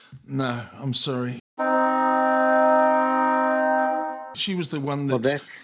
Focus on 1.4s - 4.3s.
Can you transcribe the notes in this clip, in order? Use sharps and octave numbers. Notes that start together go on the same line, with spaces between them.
C4 D#4